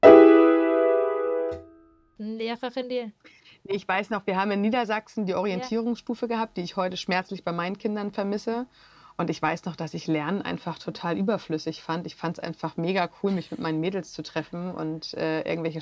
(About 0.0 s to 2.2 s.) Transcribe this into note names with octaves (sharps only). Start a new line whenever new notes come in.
E4 G4 G#4 B4 E5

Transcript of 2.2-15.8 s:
Eine Lehrerin, die. Ich weiß noch, wir haben in Niedersachsen die Orientierungsstufe ja. gehabt, die ich heute schmerzlich bei meinen Kindern vermisse. Und ich weiß noch, dass ich Lernen einfach total überflüssig fand. Ich fand es einfach mega cool, mich mit meinen Mädels zu treffen und äh, irgendwelche